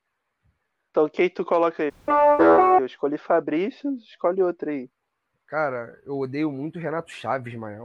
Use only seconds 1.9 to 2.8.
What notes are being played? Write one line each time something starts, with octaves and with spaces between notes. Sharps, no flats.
D4
E2
F#4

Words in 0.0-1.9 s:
Então quem tu coloca aí?